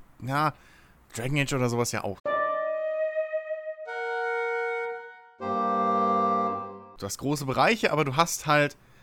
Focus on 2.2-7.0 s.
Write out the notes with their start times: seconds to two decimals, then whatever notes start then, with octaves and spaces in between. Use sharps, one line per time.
2.26 D5 D#5
3.87 A#4 F#5
5.41 G2 A#3 G4 C5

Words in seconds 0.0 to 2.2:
ja, Dragon Age oder sowas ja auch.